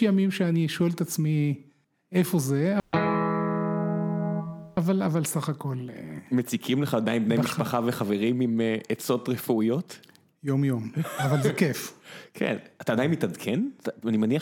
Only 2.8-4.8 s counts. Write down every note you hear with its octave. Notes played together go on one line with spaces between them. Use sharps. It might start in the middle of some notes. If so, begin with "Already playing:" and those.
E3 G#3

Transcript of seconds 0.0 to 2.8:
ימים שאני שואל את עצמי איפה זה,